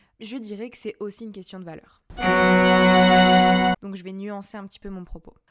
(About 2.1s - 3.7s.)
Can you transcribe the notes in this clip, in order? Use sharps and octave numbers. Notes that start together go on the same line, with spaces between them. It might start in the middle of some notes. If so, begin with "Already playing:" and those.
F#3 B3 F#5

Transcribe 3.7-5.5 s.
Donc je vais nuancer un petit peu mon propos.